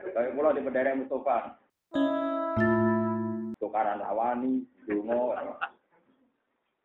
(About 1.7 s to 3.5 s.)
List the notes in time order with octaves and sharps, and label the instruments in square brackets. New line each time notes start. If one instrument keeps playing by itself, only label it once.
[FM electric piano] C#4 D#5 [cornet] E4
[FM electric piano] A2 [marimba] A3 F4 A6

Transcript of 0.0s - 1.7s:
Kayak mulai di penderek Mustafa.